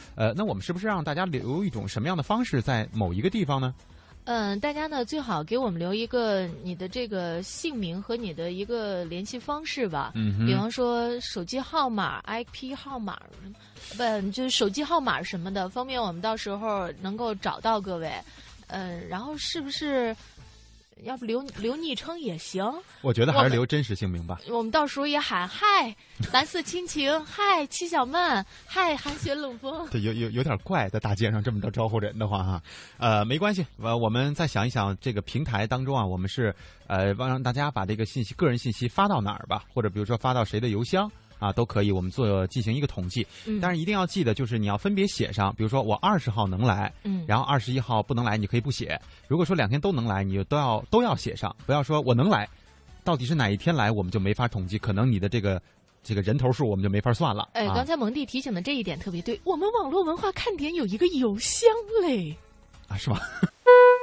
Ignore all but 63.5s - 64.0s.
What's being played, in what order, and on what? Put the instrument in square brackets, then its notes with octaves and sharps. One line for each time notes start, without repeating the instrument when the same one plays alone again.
[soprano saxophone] B4